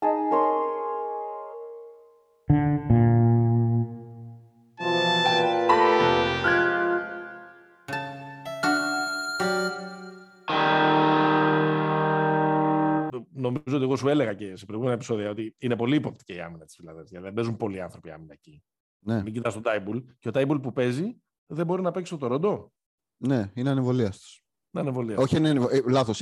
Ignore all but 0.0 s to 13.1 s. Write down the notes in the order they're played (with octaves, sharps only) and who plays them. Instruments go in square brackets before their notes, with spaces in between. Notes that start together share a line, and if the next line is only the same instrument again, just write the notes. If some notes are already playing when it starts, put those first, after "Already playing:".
[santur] D#4 G#4 A5
A#4 C#5 C6 D6
[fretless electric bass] D3
A#2
[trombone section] B2 E3 [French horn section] F3 [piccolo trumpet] A5
[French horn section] A#2 F4 B4 [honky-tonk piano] G5
[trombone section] A3 A#3 A4 [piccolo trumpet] G4 [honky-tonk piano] A5 B5 A#6
[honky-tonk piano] F1
[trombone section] F3 G#3 F4 [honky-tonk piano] F6 F#6 G#6
[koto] C#3 A5
[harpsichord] E5
[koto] D4 F#4 [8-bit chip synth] F6
[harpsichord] F#3 D5 [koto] G4
[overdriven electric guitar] D#3 G3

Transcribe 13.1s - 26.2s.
νομίζω ότι εγώ σου έλεγα και σε προηγούμενα επεισόδια ότι είναι πολύ υποπτική η άμυνα της Φιλαδέλφια. Δεν παίζουν πολλοί άνθρωποι άμυνα εκεί. Ναι. Μην κοιτάς τον Τάιμπουλ. Και ο Τάιμπουλ που παίζει δεν μπορεί να παίξει στο Ροντό. Ναι, είναι ανεμβολίαστο. Είναι Όχι, είναι ε, λάθος.